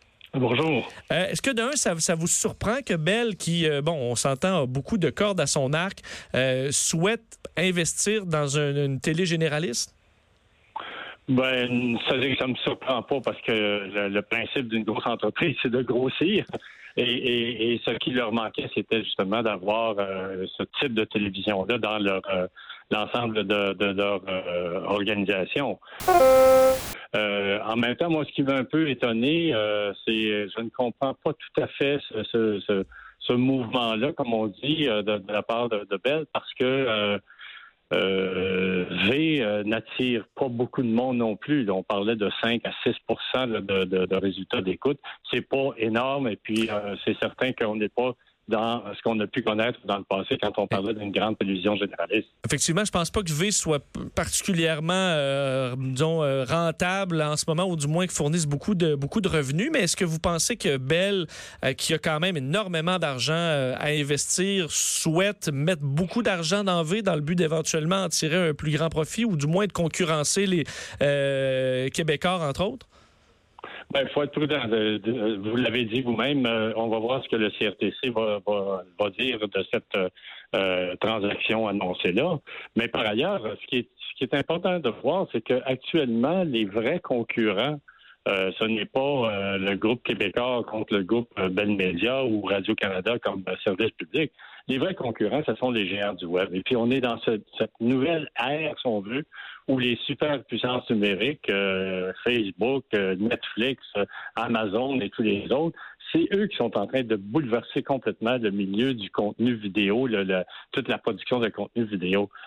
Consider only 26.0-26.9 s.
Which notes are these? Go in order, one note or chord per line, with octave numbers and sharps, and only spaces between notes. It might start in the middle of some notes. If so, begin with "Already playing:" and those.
F#4
F4
C4